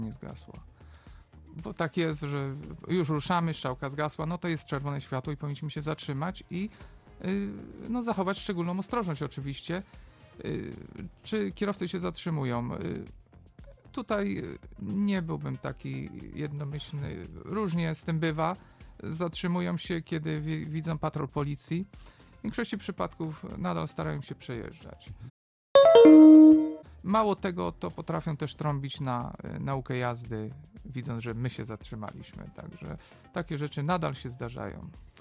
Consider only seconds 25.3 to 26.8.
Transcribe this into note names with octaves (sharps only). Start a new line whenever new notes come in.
C#5
E5
A#4
D#4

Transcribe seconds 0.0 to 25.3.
nie zgasła. Bo tak jest, że już ruszamy, strzałka zgasła, no to jest czerwone światło i powinniśmy się zatrzymać i y, no, zachować szczególną ostrożność oczywiście. Y, Czy kierowcy się zatrzymują? Y, Tutaj nie byłbym taki jednomyślny. Różnie z tym bywa. Zatrzymują się, kiedy wi- widzą patrol policji. W większości przypadków nadal starają się przejeżdżać.